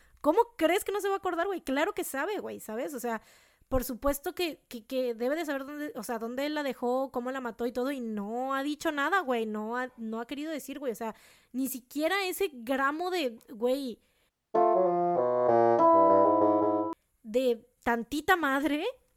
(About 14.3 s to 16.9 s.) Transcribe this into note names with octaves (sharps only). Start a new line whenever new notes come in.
A3 F4
F#3
F3
B2
A#2
E4
G2
G2
G#2
G#2
G#2